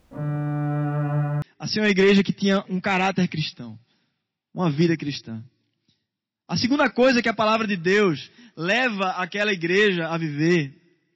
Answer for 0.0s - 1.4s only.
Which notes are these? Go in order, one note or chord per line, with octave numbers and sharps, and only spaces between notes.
D3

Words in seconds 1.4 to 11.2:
a ser uma igreja que tinha um caráter cristão, uma vida cristã. A segunda coisa que a palavra de Deus leva aquela igreja a viver